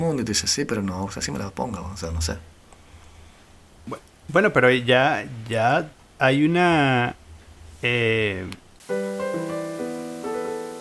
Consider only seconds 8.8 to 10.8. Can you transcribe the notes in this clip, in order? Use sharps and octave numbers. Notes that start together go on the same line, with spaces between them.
G3 B4
C5
E3
D5
B3 B4
B3 A4
B4
A4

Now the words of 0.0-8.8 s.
mundo. Y tú dices, sí, pero no, o sea, si me la ponga, o sea, no sé. Bueno, pero ya, ya hay una. eh,